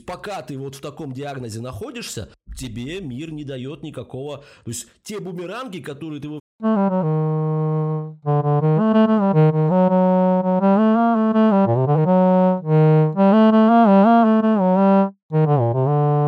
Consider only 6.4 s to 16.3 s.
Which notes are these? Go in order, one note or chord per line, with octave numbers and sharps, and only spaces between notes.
A3
G3
F#3
D#3
D3
D3
D#3
A3
A3
A3
G3
D#3
D#3
F#3
F#3
F#3
G3
A3
A#3
A3
A3
G3
A#2
C3
D3
D#3
F#3
D#3
G3
A3
A3
A#3
G3
A#3
A3
A3
F#3
G3
D#3
D3
A#2
C3
D3